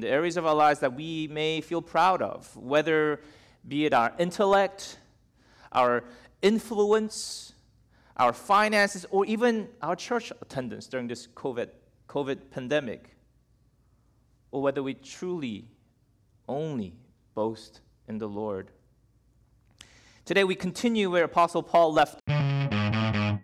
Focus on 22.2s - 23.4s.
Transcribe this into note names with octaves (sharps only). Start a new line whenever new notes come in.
D3
C#3
G#2
A2
G#2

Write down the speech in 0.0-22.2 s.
the areas of our lives that we may feel proud of, whether be it our intellect, our influence, our finances, or even our church attendance during this COVID, COVID pandemic, or whether we truly only boast in the Lord. Today we continue where Apostle Paul left